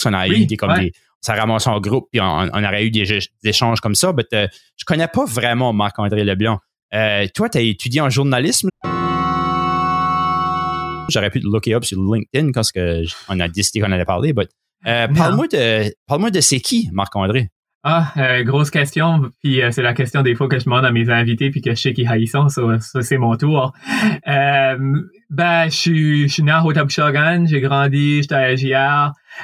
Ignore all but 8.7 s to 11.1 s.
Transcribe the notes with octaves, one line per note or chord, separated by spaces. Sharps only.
D#1 F3 C4 F#5 C#6 E6